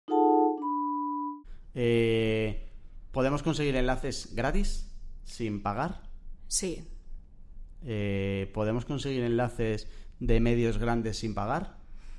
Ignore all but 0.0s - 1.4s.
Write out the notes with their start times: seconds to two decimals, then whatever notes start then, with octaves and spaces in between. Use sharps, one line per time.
0.08 D#4 F4 G#4 A4 F#5 A5
0.58 D4 B5